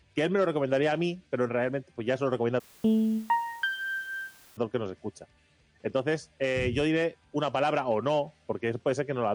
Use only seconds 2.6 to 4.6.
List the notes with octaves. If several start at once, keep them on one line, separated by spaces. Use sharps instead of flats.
A3
A#5
G6